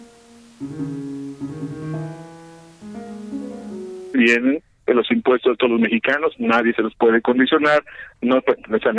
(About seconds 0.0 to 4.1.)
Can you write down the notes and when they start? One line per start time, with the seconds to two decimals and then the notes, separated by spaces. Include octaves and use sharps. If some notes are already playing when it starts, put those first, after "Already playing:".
Already playing: A#3
0.60 C#3
0.70 D#3
0.79 C#3
1.41 C#3
1.49 D#3
1.60 C#3
1.71 D#3
1.82 D#3
1.93 E3
2.81 G#3
2.94 A#3
3.07 G#3
3.31 C#4
3.41 B3
3.51 A#3
3.61 G#3
3.70 F#3